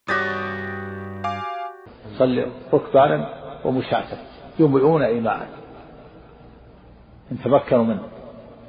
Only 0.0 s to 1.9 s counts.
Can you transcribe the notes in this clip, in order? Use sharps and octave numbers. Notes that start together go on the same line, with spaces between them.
G2 F#4 G4 C#5 D5 D#6 A6 B6
F5 G#5 D6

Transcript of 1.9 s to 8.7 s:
صلي ركبانا ومشاة. يومئون إيماء. إن تمكنوا من